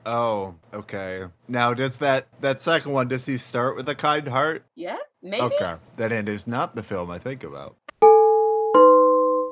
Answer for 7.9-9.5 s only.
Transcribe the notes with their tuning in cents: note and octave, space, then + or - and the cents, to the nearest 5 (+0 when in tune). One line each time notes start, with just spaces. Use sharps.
A4 +0 G#5 +0
D#4 +0 B4 +35 C6 +0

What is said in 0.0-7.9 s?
Oh, okay. Now, does that that second one? Does he start with a kind heart? Yes, maybe. Okay, then it is not the film I think about.